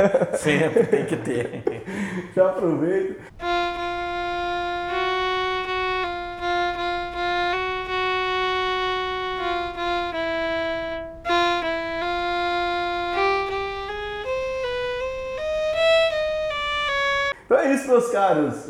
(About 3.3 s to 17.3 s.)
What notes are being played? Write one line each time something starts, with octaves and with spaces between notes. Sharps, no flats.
F4
F4
F#4
F#4
F4
F4
F4
F4
F#4
F#4
F4
F4
E4
F4
E4
F4
G4
G4
G#4
C5
B4
C5
D#5
E5
D#5
D5
C#5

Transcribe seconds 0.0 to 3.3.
Sempre tem que ter. já aproveito.